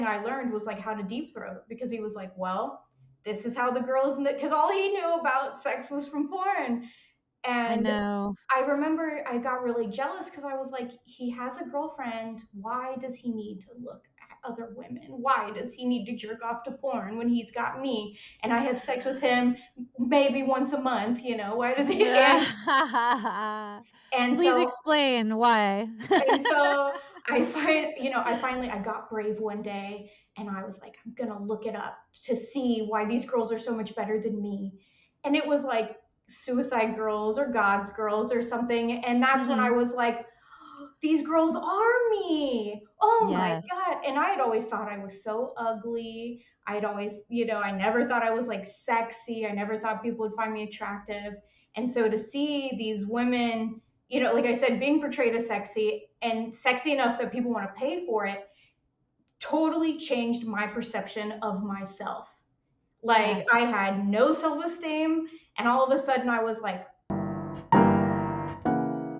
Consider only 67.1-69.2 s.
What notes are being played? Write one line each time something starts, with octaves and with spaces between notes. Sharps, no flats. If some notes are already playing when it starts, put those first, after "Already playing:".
Already playing: G1 G2 E3 G3 A#3
G1 G2 E3 G3 A#3 A#5
C#3 E3 A#3 F#5